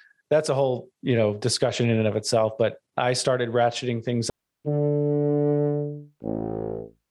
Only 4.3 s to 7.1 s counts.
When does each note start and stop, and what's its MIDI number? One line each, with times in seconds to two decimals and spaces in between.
4.66 6.03 50
6.23 6.81 33